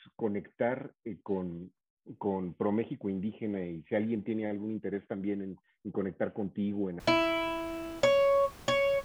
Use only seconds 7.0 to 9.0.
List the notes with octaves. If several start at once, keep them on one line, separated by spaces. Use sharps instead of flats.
E4
C#5
C#5